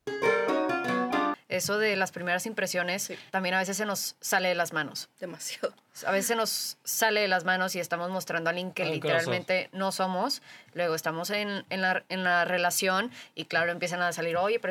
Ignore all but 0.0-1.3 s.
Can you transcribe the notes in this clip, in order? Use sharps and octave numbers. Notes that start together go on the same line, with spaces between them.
G#4
G3 A4 A#4 C5
D#4 F#4 C#5
F4
F#3 B3
G3 D4 F4 G4 G#4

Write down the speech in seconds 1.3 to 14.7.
eso de las primeras impresiones Sí. también a veces se nos sale de las manos. Demasiado. A veces se nos sale de las manos y estamos mostrando a alguien que que no literalmente no somos. Luego estamos en, en la, en la relación y claro, empiezan a salir, oye, pero